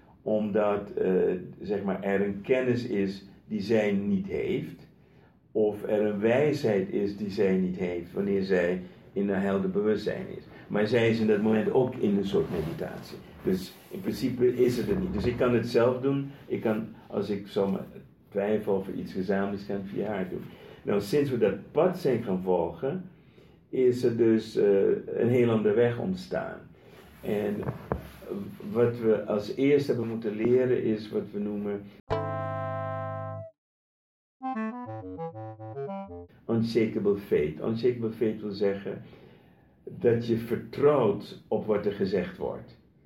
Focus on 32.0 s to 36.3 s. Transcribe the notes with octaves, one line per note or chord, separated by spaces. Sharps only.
G#2 D3 D#3 C4 E4 E5
C4
A3
B3
A2
F#2
E3
A2
A2
C#3
G3
F2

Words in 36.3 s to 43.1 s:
unshakable faith. Unshakable faith wil zeggen dat je vertrouwt op wat er gezegd wordt.